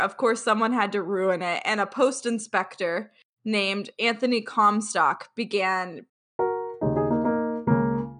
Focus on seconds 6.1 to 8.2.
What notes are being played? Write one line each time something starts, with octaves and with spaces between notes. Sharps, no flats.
F#4 A#4
D#2 C#3 D#4 G#4
D#4 G#4
A#3 D#4
A#3 D#4
C#2 C#3 A#3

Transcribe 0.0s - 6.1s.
of course, someone had to ruin it, and a post inspector named Anthony Comstock began